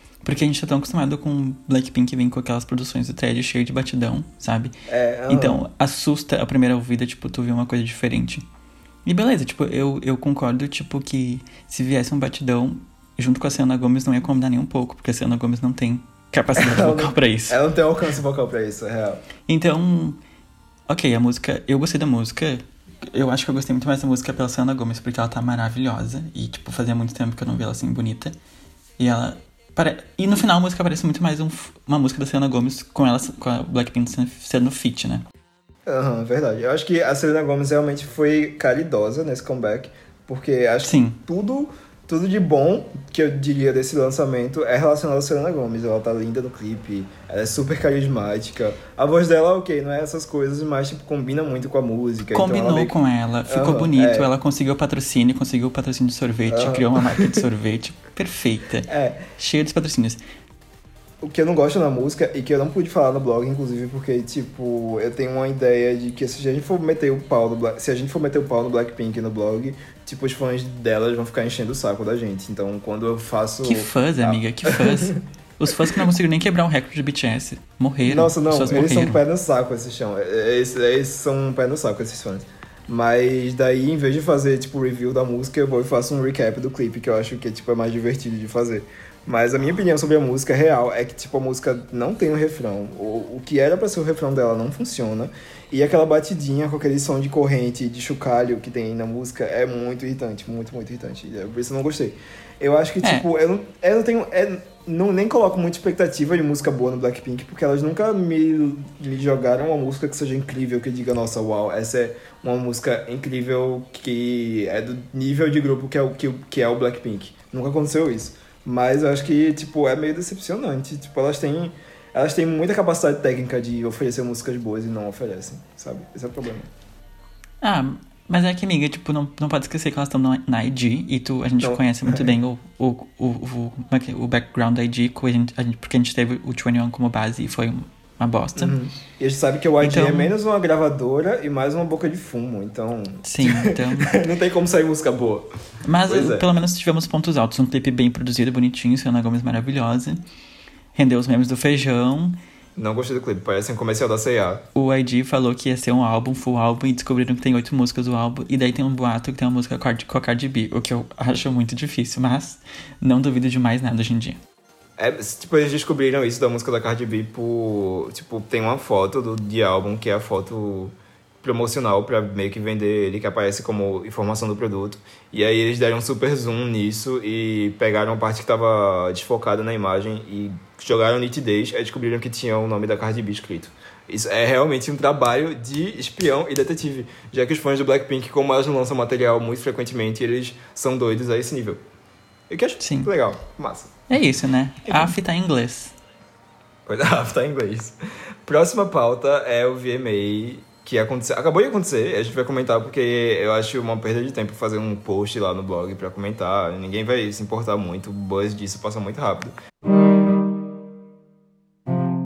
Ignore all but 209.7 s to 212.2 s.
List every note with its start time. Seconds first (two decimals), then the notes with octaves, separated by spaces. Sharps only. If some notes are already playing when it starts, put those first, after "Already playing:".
209.85 D#3 G3
211.86 C3 F3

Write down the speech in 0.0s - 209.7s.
Porque a gente tá tão acostumado com Blackpink vem com aquelas produções do thread cheio de batidão, sabe? É, aham. Então, assusta a primeira ouvida, tipo, tu vê uma coisa diferente. E beleza, tipo, eu, eu concordo, tipo, que se viesse um batidão junto com a Selena Gomes não ia combinar nem um pouco, porque a Selena Gomes não tem capacidade Ela vocal pra isso. Ela não tem alcance vocal pra isso, é real. Então, ok, a música, eu gostei da música. Eu acho que eu gostei muito mais da música pela Selena Gomes, porque ela tá maravilhosa. E, tipo, fazia muito tempo que eu não via ela assim bonita. E ela. E no final a música parece muito mais um uma música da Selena Gomes com ela com a Blackpink sendo- sendo fit, né? Aham, verdade. Eu acho que a Selena Gomez realmente foi caridosa nesse comeback, porque acho Sim. que tudo, tudo de bom que eu diria desse lançamento é relacionado a Selena Gomez. Ela tá linda no clipe, ela é super carismática. A voz dela, ok, não é essas coisas, mas tipo, combina muito com a música. então Combinou ela meio que- com ela, ficou Aham, bonito, é. ela conseguiu patrocínio, conseguiu o patrocínio de sorvete, Aham. criou uma marca de sorvete perfeita, É, cheia dos patrocínios. O que eu não gosto na música e que eu não pude falar no blog, inclusive, porque, tipo, eu tenho uma ideia de que se a gente for meter o pau no Black, se a gente for meter o pau no Blackpink no blog, tipo, os fãs delas vão ficar enchendo o saco da gente. Então, quando eu faço. Que fãs, Ah. amiga, que fãs. Os fãs que não conseguiram nem quebrar o recorde do BTS. Morreram. Nossa, não, eles são morreram. pé no saco esses chão. Esses, esses são um pé no saco esses fãs. Mas daí, em vez de fazer, tipo, review da música, eu vou e faço um recap do clipe, que eu acho que tipo, é mais divertido de fazer. Mas a minha opinião sobre a música real é que, tipo, a música não tem um refrão. O, o que era pra ser o refrão dela não funciona. E aquela batidinha com aquele som de corrente, de chocalho que tem na música é muito irritante, muito, muito irritante. É Por isso eu não gostei. Eu acho que, É. tipo, eu não, eu não tenho. é, não, nem coloco muita expectativa de música boa no Blackpink, porque elas nunca me, me jogaram uma música que seja incrível, que diga, nossa, uau, essa é uma música incrível que é do nível de grupo que é o, que, que é o Blackpink. Nunca aconteceu isso. Mas eu acho que, tipo, é meio decepcionante. Tipo, elas têm. Elas têm muita capacidade técnica de oferecer músicas boas e não oferecem, sabe? Esse é o problema. Ah, mas é que, amiga, tipo, não, não pode esquecer que elas estão na ID e tu, a gente Então, conhece muito é. bem o, o, o, o, é é? o background da ID, a gente- porque a gente teve o 21 como base e foi uma bosta. Uhum. E a gente sabe que o ID Então- é menos uma gravadora e mais uma boca de fumo, então Sim, então. não tem como sair música boa. Mas é. pelo menos tivemos pontos altos. Um clipe bem produzido, bonitinho, Selena Gomes maravilhosa. Rendeu os memes do feijão. Não gostei do clipe, parece um comercial da C&A. O ID falou que ia ser um álbum, full álbum, e descobriram que tem oito músicas do álbum. E daí tem um boato que tem uma música com a Cardi B, o que eu acho muito difícil, mas não duvido de mais nada hoje em dia. É, tipo, eles descobriram isso da música da Cardi B por... Tipo, tem uma foto do, de álbum, que é a foto promocional pra meio que vender ele, que aparece como informação do produto. E aí eles deram um super zoom nisso e pegaram a parte que tava desfocada na imagem e jogaram nitidez, aí descobriram que tinha o nome da Cardi B escrito. Isso é realmente um trabalho de espião e detetive, já que os fãs do Blackpink, como elas não lançam material muito frequentemente, eles são doidos a esse nível. Eu que acho Sim. legal, massa. É isso, né? A fita tá em inglês. Pois ah, tá em inglês. Próxima pauta é o VMA, que aconteceu, acabou de acontecer, a gente vai comentar porque eu acho uma perda de tempo fazer um post lá no blog pra comentar, ninguém vai se importar muito, o buzz disso passa muito rápido.